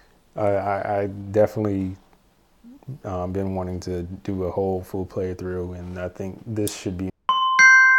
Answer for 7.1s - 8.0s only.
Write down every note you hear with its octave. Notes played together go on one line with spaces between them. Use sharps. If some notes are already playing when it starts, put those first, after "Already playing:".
C6
G6 C7